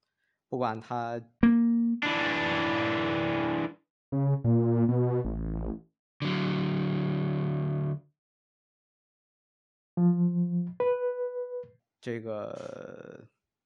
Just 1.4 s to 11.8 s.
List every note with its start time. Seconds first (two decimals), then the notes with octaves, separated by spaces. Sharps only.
1.43 A#3
2.03 E3 D4
4.12 C#3
4.44 A#2
4.88 B2
5.25 A1
6.22 D3 F#3
9.97 F3
10.80 B4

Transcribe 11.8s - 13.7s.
这个，